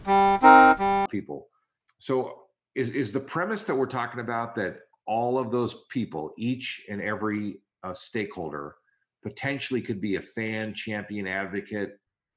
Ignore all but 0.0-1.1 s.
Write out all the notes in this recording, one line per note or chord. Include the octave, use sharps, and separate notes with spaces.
G3
C4 D#4 A#4
G3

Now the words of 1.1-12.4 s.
people. So is, is the premise that we're talking about that all of those people, each and every uh, stakeholder, potentially could be a fan, champion, advocate